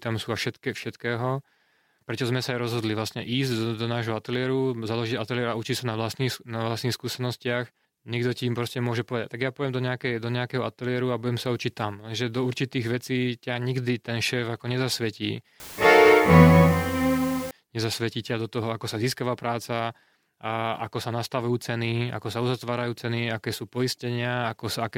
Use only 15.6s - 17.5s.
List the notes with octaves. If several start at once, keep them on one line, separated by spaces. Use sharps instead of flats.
D#4 F#4 A4 A#4 C#5 F5
F2 E3 B3 C#5
C4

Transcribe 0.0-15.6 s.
tam sú a všetké, všetkého. Prečo sme sa aj rozhodli vlastne ísť do, do nášho ateliéru, založiť ateliér a učiť sa na vlastných, na vlastných skúsenostiach. Niekto ti im proste môže povedať, tak ja poviem do, nejakej, do nejakého ateliéru a budem sa učiť tam. Že do určitých vecí ťa nikdy ten šéf ako nezasvetí.